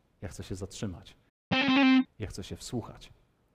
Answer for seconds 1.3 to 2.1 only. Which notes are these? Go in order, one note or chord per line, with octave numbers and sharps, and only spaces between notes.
C4
C#4
C4
C#4
C4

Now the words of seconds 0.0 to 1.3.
Ja chcę się zatrzymać.